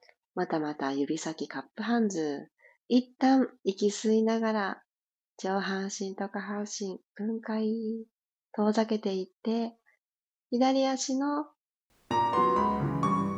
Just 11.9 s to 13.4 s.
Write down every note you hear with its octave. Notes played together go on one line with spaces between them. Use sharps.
A#2 A#5
F#3 B3 C6
C#2 B5
C#3 E3
G2 C#6